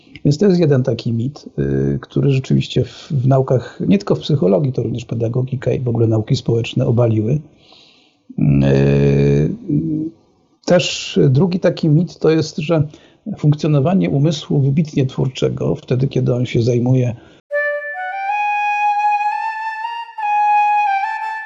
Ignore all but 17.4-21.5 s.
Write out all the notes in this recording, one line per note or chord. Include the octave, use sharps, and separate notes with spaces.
D5
F#5
G5
G#5
A5
A#5
A5
G#5
G5
A5
A5